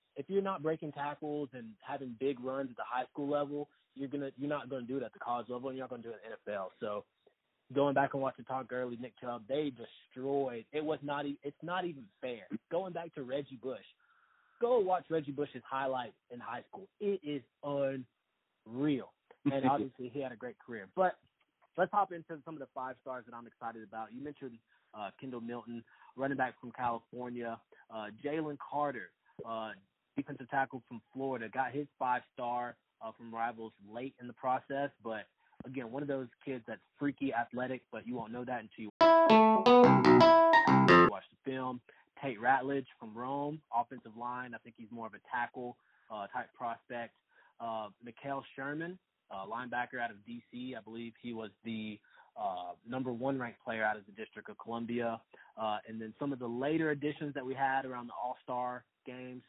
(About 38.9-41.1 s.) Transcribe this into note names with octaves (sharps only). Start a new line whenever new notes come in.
E4
A3
B3
C2
B1
E4
A#5
C2
F2